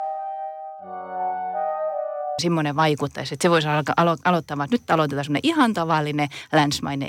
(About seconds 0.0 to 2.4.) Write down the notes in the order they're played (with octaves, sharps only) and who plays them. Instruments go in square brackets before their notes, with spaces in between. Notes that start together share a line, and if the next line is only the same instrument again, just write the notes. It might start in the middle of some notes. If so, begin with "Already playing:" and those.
Already playing: [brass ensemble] D#5 G5
F#2 F#3 D5 F#5
F#5 A5
D#5 G5
D5 F#5